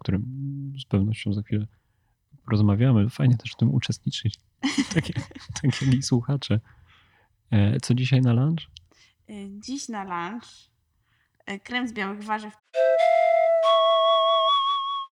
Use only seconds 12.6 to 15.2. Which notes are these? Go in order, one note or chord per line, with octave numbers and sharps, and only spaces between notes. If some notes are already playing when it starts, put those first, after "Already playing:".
C5 E5
F5
C#6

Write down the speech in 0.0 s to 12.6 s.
którym z pewnością za chwilę porozmawiamy. Fajnie też w tym uczestniczyć. Takie, tak jak i słuchacze. E, co dzisiaj na lunch? E, dziś na lunch krem z białych warzyw,